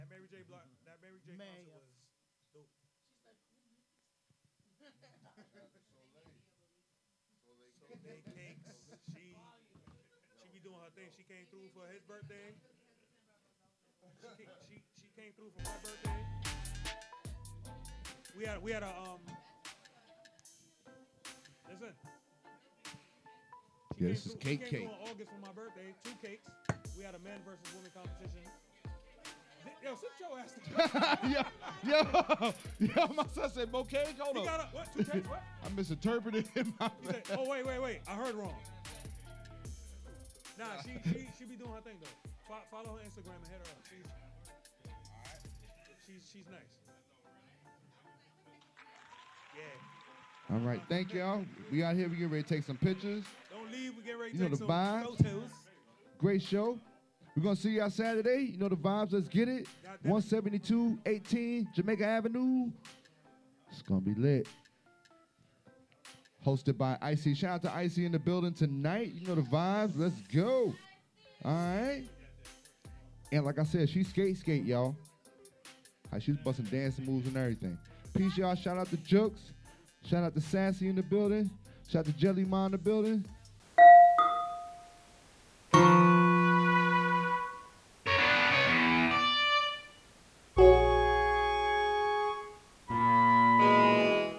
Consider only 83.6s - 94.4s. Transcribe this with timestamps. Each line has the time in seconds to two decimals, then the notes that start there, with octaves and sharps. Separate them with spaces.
83.78 F5
84.18 D#6
85.74 D#3 F3 B4 A#5 C#6 C#7
88.07 A#4 C#5
88.18 B3 D4
88.52 C#5 D#5
88.66 E2
89.11 D5
90.56 A#1 F#4 G#4 C#5 C#6
92.90 A#2 B5
93.60 B2 E3 G#3